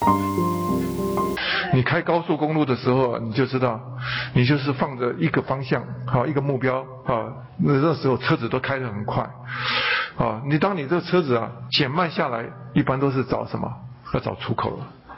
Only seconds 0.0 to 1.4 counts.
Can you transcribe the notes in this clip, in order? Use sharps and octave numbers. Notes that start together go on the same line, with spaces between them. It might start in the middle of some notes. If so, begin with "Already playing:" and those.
A#5
G2 C6
F3
C2
G3
C6